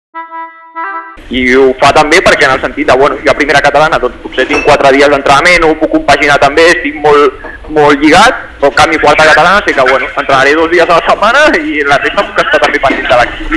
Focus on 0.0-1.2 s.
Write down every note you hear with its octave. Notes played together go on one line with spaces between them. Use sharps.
E4
E4
E4
G4
E4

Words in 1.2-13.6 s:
I ho fa també perquè en el sentit de, bueno, jo a primera catalana doncs potser tinc quatre dies d'entrenament, ho puc compaginar també, estic molt, molt lligat, però en canvi quarta catalana sé que, bueno, entrenaré dos dies a la setmana i la resta puc estar també pendent de l'equip.